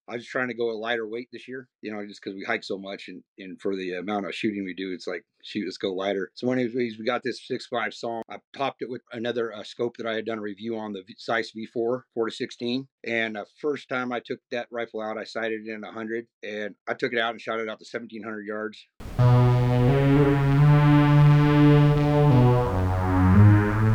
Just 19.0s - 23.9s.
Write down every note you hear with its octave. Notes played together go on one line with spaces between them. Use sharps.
B2
C#3
D3
C#3
D3
D3
B2
F#2
G#2
A2